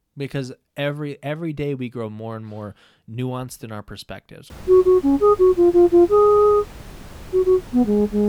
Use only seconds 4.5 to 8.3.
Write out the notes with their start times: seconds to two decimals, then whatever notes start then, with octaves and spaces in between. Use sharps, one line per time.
4.68 F#4
4.85 F#4
5.03 C#4
5.20 G#4
5.39 F#4
5.57 F4
5.73 F4
5.91 F4
6.10 G#4
7.33 F#4
7.46 F#4
7.73 B3
7.86 G#3
8.12 G#3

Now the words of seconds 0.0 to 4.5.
Because every every day we grow more and more nuanced in our perspectives.